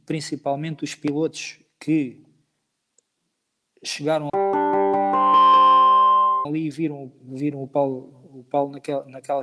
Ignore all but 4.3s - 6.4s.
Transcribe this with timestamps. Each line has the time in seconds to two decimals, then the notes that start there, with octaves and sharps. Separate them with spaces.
4.33 G3
4.53 D4
4.73 G3
4.93 G3
5.13 C5
5.33 C5
5.53 C5